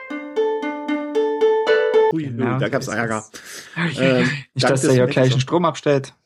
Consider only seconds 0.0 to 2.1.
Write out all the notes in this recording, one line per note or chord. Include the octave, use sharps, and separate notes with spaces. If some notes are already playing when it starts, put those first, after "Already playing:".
Already playing: C5
D4
A4
D4
D4
A4
A4
A4 B4 D5
A4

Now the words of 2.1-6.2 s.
Hui, genau, da gab es Ärger. Ähm, nicht, dass der hier gleich einen Strom abstellt.